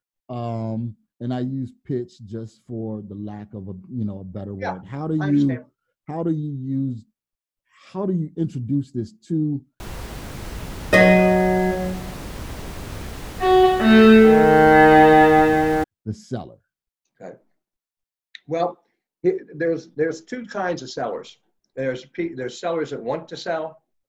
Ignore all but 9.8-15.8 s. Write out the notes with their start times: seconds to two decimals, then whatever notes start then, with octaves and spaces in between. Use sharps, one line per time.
10.93 F#3 D#5
13.41 F#4
13.81 A3
14.27 D#3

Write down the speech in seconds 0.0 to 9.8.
Um, and I use pitch just for the lack of a you know a better Yeah, word. How do you how do you use how do you introduce this to